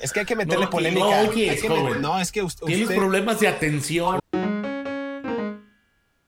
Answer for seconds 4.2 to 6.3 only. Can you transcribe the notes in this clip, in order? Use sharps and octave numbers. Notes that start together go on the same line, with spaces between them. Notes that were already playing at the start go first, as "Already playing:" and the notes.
F#3
G#3
C#4
C#4
C4
A#3
G#3